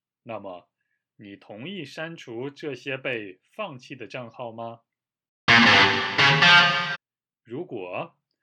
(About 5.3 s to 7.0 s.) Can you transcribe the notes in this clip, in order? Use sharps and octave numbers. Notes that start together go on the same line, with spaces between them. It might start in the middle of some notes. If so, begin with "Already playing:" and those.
A#2
G#2
G2
C#3
F3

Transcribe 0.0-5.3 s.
那么，你同意删除这些被放弃的账号吗？